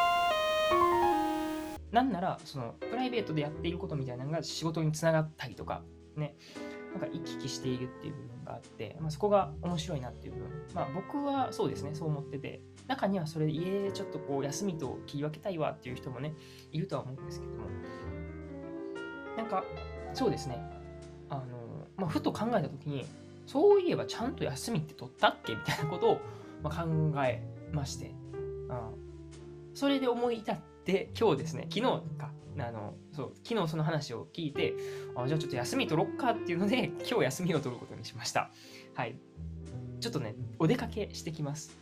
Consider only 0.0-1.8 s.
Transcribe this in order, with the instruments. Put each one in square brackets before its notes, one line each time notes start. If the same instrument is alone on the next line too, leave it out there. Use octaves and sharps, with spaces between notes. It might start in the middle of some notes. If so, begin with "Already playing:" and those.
Already playing: [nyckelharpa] F5 [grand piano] C6
[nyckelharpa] D#5
[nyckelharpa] F4 [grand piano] C#6
[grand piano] C6
A#5
G#5
[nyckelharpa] D#4